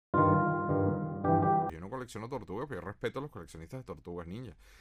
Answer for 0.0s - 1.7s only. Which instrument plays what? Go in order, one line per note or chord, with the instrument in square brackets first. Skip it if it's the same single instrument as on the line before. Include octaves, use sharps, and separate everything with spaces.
[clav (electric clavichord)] G2 D#3 F4
G2 D#3
G2 E3 G4
G4